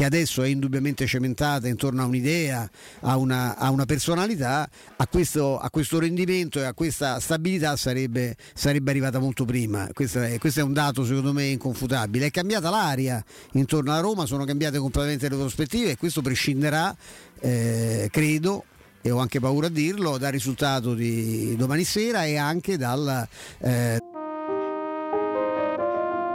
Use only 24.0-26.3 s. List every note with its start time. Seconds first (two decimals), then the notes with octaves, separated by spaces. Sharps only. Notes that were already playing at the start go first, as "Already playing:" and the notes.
Already playing: F4
24.15 D#4
24.48 G4
25.13 G#4
25.35 C5
25.57 D5
25.78 F4 D5
25.94 D#5
26.11 F5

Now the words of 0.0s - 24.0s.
adesso è indubbiamente cementata intorno a un'idea, a una, a una personalità, a questo, a questo, rendimento e a questa stabilità sarebbe, sarebbe arrivata molto prima. Questo è, questo è, un dato secondo me inconfutabile. È cambiata l'aria intorno alla Roma, sono cambiate completamente le prospettive e questo prescinderà, eh, credo, e ho anche paura a dirlo, dal risultato di domani sera e anche dalla, eh,